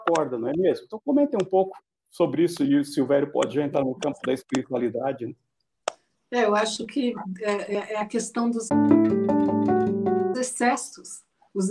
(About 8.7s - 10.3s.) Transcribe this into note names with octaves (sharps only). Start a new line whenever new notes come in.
A2 D4
E4
G3 G4
D4
A2 D4
F#4
G3
F#4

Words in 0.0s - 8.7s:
corda, não é mesmo? Então comentem um pouco sobre isso e o Silvério pode já entrar no campo da espiritualidade. Né? É, eu acho que é, é, é a questão dos